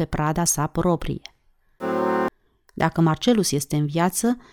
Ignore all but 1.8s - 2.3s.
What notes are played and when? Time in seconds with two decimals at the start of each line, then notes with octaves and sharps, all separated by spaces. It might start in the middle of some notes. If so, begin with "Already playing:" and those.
Already playing: A2 F#3 C4